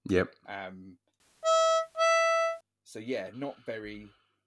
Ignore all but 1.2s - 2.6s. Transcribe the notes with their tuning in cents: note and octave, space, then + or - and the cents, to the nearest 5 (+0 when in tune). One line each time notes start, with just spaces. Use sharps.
E5 -25
E5 +5